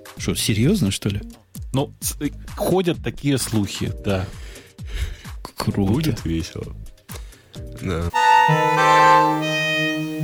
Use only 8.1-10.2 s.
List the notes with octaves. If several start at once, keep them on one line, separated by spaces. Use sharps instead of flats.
B3 A5 A#5
D#3 A4 B4
G4 A4 C5
D#5